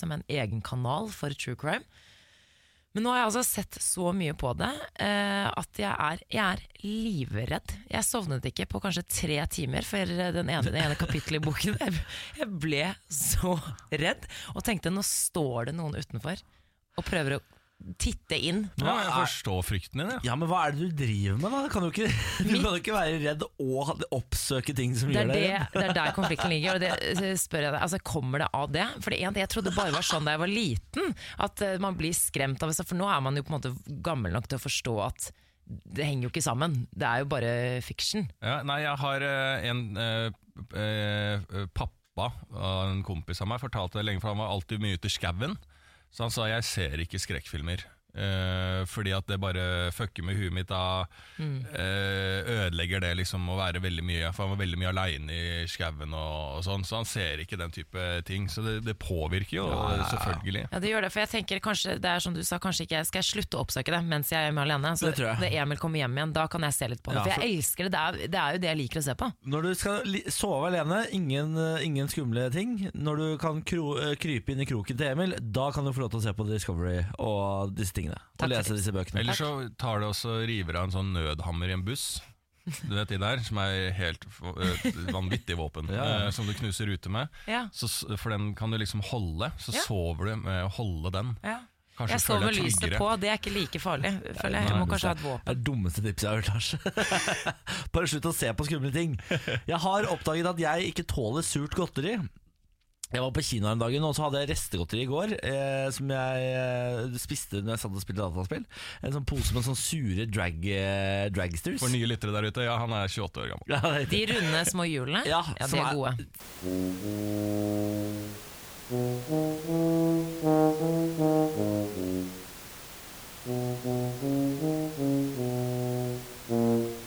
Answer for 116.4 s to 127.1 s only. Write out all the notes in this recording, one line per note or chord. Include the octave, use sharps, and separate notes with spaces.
F#2
G#2
B2
D#3
E3
D#3
E3
D#3
G#2
F#2
B2
B2
C#3
D#3
C#3
B2
A#2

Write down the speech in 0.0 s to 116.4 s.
som er en egen kanal for true crime. Men nå har jeg altså sett så mye på det eh, at jeg er, jeg er livredd. Jeg sovnet ikke på kanskje tre timer før den ene, det ene kapittelet i boken. Jeg, jeg ble så redd og tenkte nå står det noen utenfor og prøver å titte inn. Ja, jeg forstår frykten din, ja. Ja, men hva er det du driver med, da? Du kan jo ikke, du kan jo ikke være redd og oppsøke ting som gjør deg det, redd. det er der konflikten ligger. Og det spør jeg deg, altså Kommer det av det? For det ene, Jeg trodde bare var sånn da jeg var liten, at eh, man blir skremt av det. For nå er man jo på en måte gammel nok til å forstå at det henger jo ikke sammen. Det er jo bare fiction. Ja, nei, jeg har eh, en eh, eh, pappa en kompis av meg fortalte det lenge, for han var alltid mye ute i skauen. Så han sa jeg ser ikke skrekkfilmer. Eh, fordi at det bare fucker med huet mitt. Da eh, ødelegger det liksom å være veldig mye For han var veldig mye aleine i skauen og, og sånn, så han ser ikke den type ting. Så det, det påvirker jo, selvfølgelig. Ja, det gjør det, for jeg tenker kanskje Det er som du sa, kanskje ikke Skal jeg slutte å oppsøke det mens jeg er hjemme alene? Så Det det Emil kommer hjem igjen, da kan jeg se litt på det. Ja, for for- jeg elsker det. Det er, det er jo det jeg liker å se på. Når du skal li sove alene, ingen, ingen skumle ting. Når du kan kro eh, krype inn i kroken til Emil, da kan du få lov til å se på Discovery og disse tingene. Å lese disse bøkene. Eller så tar det også river av en sånn nødhammer i en buss. Du vet de der, som er helt vanvittig våpen, Ja. eh, som du knuser ruter med. Ja. Så, for den kan du liksom holde, så Ja. sover du med å holde den. Ja. Kanskje Jeg sover med lyset på, det er ikke like farlig. Føler jeg. jeg må kanskje ha et våpen. Det er det dummeste tipset jeg har hørt, Lars. Bare slutt å se på skumle ting. Jeg har oppdaget at jeg ikke tåler surt godteri. Jeg var på kino en dag, og så hadde jeg restegodteri i går eh, som jeg eh, spiste når jeg satt og spilte dataspill. En sånn pose med sånn sure drag, eh, dragsters. For nye lyttere der ute, ja, han er 28 år gammel. Ja, De runde små hjulene, ja, ja, som de er gode.